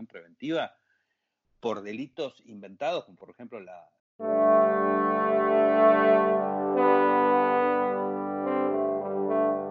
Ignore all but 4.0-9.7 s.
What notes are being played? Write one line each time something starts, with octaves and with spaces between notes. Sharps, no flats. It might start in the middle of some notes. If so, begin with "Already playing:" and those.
G2 D3 G3 A3
B3
G2 D3 G3
C4
A3
G3
A3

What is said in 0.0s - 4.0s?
preventiva por delitos inventados, como por ejemplo